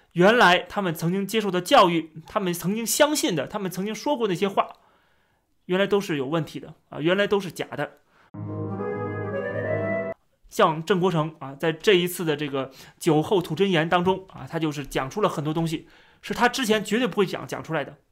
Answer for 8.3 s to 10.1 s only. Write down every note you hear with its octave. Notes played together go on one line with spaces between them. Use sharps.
G#2
D#3
G3
G4
B3 G#4
G#2
D#3
G3 G4
B3 C#5
D5
G#2 D#5
D#3 E5
G3
B3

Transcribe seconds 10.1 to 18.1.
像郑国成啊，在这一次的这个酒后吐真言当中啊，他就是讲出了很多东西，是他之前绝对不会讲讲出来的。